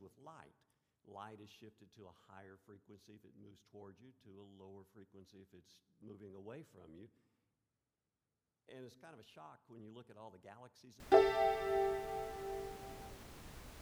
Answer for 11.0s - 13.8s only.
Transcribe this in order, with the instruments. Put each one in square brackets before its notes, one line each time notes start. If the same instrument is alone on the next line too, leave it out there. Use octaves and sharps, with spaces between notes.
[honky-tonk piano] G4 A4 E5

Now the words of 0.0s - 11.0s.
with light. Light is shifted to a higher frequency if it moves toward you, to a lower frequency if it's moving away from you. And it's kind of a shock when you look at all the galaxies